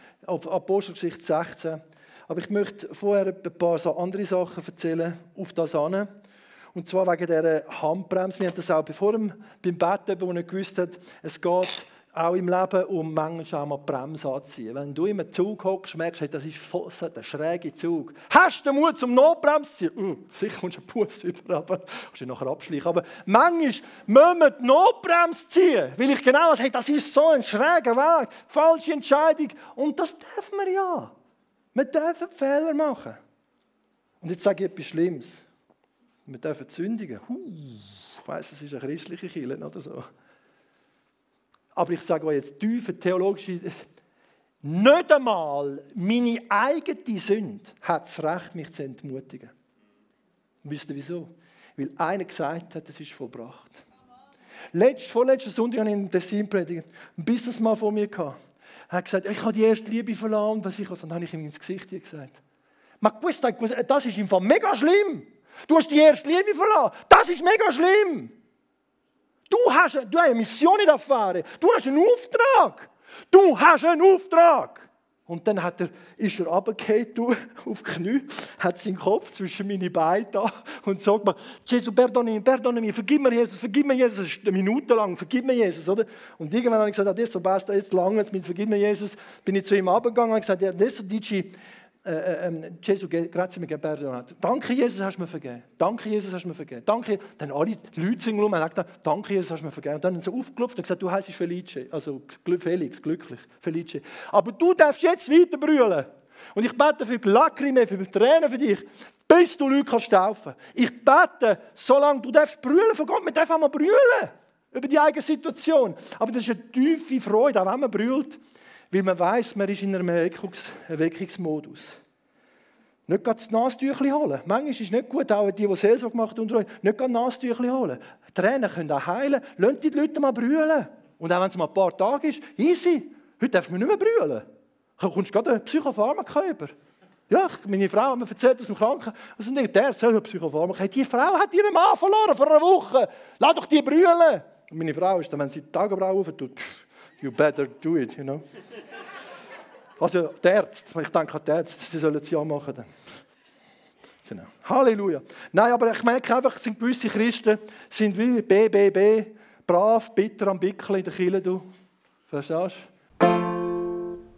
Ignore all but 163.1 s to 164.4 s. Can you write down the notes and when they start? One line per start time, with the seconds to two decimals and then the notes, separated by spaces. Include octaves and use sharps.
163.21 F3 A3 F4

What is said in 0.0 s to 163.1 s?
Auf Apostelgeschichte 16. Aber ich möchte vorher ein paar so andere Sachen erzählen, auf das an. Und zwar wegen dieser Handbremse. Wir haben das auch bevor beim Bett, wo nicht gewusst hat, es geht auch im Leben um manchmal mal die Bremse anziehen. Wenn du einem Zug hockst, merkst du, hey, das ist so der schräge Zug. Hast du den Mut zum Notbremse ziehen? Uh, sicher kommst du einen Bus über, aber kannst du nachher abschleichen. Aber manchmal müssen wir die Notbremse ziehen, weil ich genau weiß, hey, das ist so ein schräger Weg, falsche Entscheidung. Und das dürfen wir ja. Wir dürfen Fehler machen. Und jetzt sage ich etwas Schlimmes. Wir dürfen sündigen. Huh, ich weiss, es ist eine christliche Kirche oder so. Aber ich sage euch jetzt tiefe theologische. Nicht einmal meine eigene Sünde hat das Recht, mich zu entmutigen. Wisst ihr wieso? Weil einer gesagt hat, es ist vollbracht. Letzt, vorletzten Sonntag hatte ich in Tessin predigt. Ein Businessmann vor mir. Gehabt. Er hat gesagt, ich habe die erste Liebe verloren. Was ich was. Dann habe ich ihm ins Gesicht gesagt. Man gewusst, das ist im Fall mega schlimm. Du hast die erste Liebe verloren. Das ist mega schlimm. Du hast, du hast eine Mission in Affäre. Du hast einen Auftrag. Du hast einen Auftrag. Und dann hat er, ist er runtergefallen, auf die Knie, hat seinen Kopf zwischen meine Beine da und sagt mir, Jesus, perdone, perdone mir, vergib mir Jesus, vergib mir Jesus. Das ist eine Minute lang, vergib mir Jesus, oder? Und irgendwann habe ich gesagt, adesso basta, jetzt lang, jetzt mit vergib mir Jesus, bin ich zu ihm runtergegangen und gesagt, adesso dici, äh, äh, Gesù, grazie mille perdonato. Danke, Jesus, hast du mir vergeben. Danke, Jesus, hast du mir vergeben. Danke. Dann alle die Leute sind rum und haben gesagt, danke, Jesus, hast du mir vergeben. Und dann haben sie aufgeklopft und gesagt, du heißt Felice. Also Felix, glücklich, Felice. Aber du darfst jetzt weiter brüllen. Und ich bete für Lacrime, für Tränen für dich, bis du Leute kannst taufen. Ich bete, solange du darfst brüllen von Gott, dürfen auch mal brüllen über die eigene Situation. Aber das ist eine tiefe Freude, auch wenn man brüllt. Weil man weiß, man ist in einem Erweckungs Erweckungsmodus. Nicht gerade das Nasentüchli holen. Manchmal ist es nicht gut, auch die, die Seelsorge machen unter euch, nicht gerade das Nasentüchli holen. Tränen können auch heilen. Lasst die Leute mal brüllen. Und auch wenn es mal ein paar Tage ist, easy. Heute darf man nicht mehr brüllen. Du kommst gerade einen Psychopharmaka über. Ja, meine Frau hat mir erzählt aus dem Krankenhaus, und der soll einen Psychopharmaka. Die Frau hat ihren Mann verloren vor einer Woche. Lass doch die brüllen. Und meine Frau ist dann, wenn sie die Augenbrauen auftut, you better do it, you know. Also der Ärzte, ich denke an die Ärzte, sie sollen es ja machen. Dann. Genau. Halleluja. Nein, aber ich merke einfach, es sind gewisse Christen, sind wie BBB, brav, bitter am Bickeln in der Kirche, du. Verstehst du?